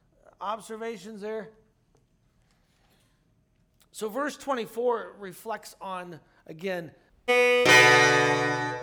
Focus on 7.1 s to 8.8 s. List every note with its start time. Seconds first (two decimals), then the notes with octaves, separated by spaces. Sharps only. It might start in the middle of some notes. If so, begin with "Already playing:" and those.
7.29 B3
7.65 B2 D3 B4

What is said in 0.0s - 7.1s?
observations there? So, verse 24 reflects on, again,